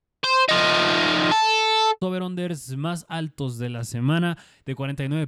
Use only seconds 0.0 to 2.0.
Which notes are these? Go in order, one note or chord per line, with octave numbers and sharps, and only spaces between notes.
C5
F3 D#4
A4